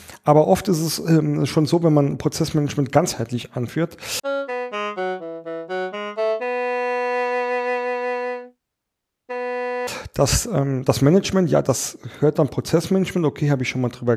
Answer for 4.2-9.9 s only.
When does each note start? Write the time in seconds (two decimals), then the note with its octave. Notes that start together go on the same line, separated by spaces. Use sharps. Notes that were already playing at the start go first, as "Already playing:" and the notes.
4.25 C#4
4.49 B3
4.72 G#3
4.97 F#3
5.21 E3
5.45 E3
5.69 F#3
5.93 G#3
6.17 A3
6.41 B3
9.30 B3